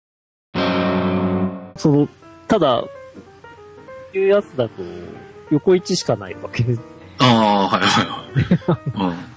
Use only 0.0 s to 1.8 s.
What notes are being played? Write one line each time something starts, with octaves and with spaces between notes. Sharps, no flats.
G2 F#3 G3 C#4 C5 D#5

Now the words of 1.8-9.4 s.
その、ただ、いうやつだと、横位置しかないわけです。ああ、はいはいはい。